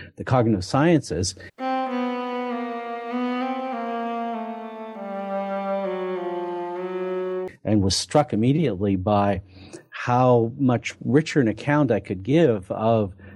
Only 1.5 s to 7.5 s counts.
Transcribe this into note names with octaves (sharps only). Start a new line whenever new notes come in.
C4
B3
A#3
B3
C4
A#3
A3
G3
F#3
F3
F#3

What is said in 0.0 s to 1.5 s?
the cognitive sciences